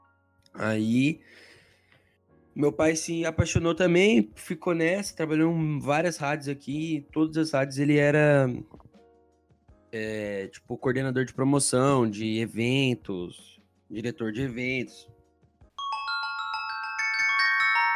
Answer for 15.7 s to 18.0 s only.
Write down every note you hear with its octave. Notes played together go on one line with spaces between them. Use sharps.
C#6
A5
F6
A5
E6
A5
G6
A5
G6 A6 C#7
G6
A6 C#7
C#6
G6 A#6
C#6
E6 A6 C#7
A#5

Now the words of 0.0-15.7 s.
Aí meu pai se apaixonou também, ficou nessa, trabalhou em várias rádios aqui, todas as rádios ele era é, tipo coordenador de promoção, de eventos, diretor de eventos.